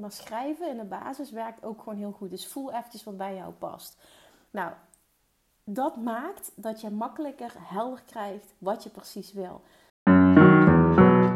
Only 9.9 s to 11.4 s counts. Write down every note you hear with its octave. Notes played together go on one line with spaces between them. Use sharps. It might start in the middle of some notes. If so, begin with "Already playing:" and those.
F#2
D#3 F#3
E2
B2 F#3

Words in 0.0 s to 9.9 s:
Maar schrijven in de basis werkt ook gewoon heel goed. Dus voel eventjes wat bij jou past. Nou, dat maakt dat je makkelijker helder krijgt wat je precies wil.